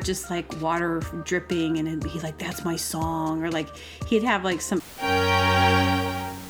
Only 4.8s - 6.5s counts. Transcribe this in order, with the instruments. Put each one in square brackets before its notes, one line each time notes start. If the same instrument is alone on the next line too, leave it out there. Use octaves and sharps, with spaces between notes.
[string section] F#2 C#4 A#4 G5